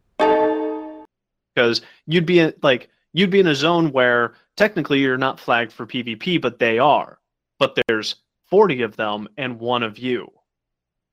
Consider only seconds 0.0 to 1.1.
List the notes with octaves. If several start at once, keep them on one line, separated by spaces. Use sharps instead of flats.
D#4 A4 A#5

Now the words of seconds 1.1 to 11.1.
Because you'd be in, like you'd be in a zone where technically you're not flagged for PvP, but they are. But there's 40 of them and one of you.